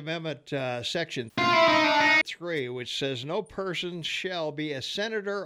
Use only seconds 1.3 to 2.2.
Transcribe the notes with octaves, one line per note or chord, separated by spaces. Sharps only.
F4
E4
D#4
D4
D#4